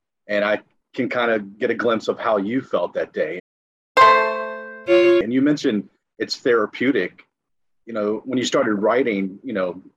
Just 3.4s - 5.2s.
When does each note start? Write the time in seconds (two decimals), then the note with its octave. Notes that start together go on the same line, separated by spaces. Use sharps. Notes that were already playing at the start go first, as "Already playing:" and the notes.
3.97 A3 C5
4.87 F4 C#5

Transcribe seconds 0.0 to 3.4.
and I can kind of get a glimpse of how you felt that day.